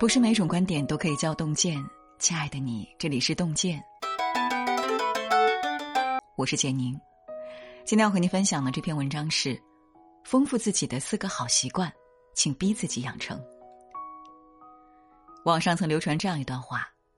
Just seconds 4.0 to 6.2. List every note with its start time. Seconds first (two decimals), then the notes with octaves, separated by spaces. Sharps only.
4.02 G4 E5
4.19 E4 F#5
4.35 B3 A5
4.50 B3 G5
4.67 G4 F#5
4.77 E5
4.83 C4
4.88 A4
4.99 A3 B4
5.15 A3 C5
5.30 A4 F#5
5.47 F#4
5.63 D4
5.79 D4
5.95 C4 G5